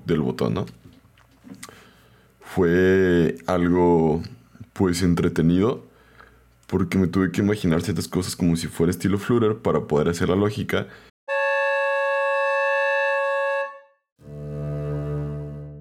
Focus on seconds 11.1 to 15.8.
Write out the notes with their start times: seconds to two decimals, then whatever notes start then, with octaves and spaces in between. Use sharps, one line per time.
11.28 C#5 A5
14.22 D2 A3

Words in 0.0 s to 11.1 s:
del botón, ¿no? Fue algo pues entretenido porque me tuve que imaginar ciertas cosas como si fuera estilo Flutter para poder hacer la lógica